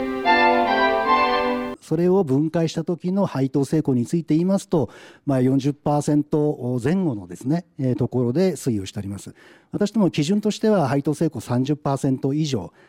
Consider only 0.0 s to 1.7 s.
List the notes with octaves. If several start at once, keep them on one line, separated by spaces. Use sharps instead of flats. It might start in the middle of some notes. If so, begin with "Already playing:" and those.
Already playing: C4 G4
B3 D4 F4 F5 A5
A3 C4 G4 G5 B5
B3 D4 G4 A5 C6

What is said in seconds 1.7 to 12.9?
それを分解した時の配当成功について言いますと、まあ40%前後のですね、ところで推移をしております。私ども基準としては配当成功30%以上、